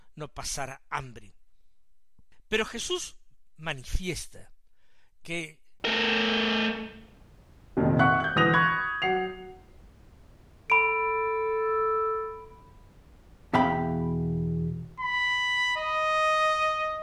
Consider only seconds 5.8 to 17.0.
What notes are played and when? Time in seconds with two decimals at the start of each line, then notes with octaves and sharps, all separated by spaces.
5.85 A3 A#4
7.77 F1 F2 A#2 D#3
7.99 E5 F#5 C#6 F#6
8.20 F#6 G6
8.36 D2 E3 D#6 A#6 F7
8.53 B5 C#6 F#6 G#6
9.02 F#3 F#5 C7 F7
10.70 A4 B5 D7
13.53 E2 B2 E5 F5 G5 B5
15.00 B5
15.77 D#5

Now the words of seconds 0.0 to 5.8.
no pasara hambre. Pero Jesús manifiesta que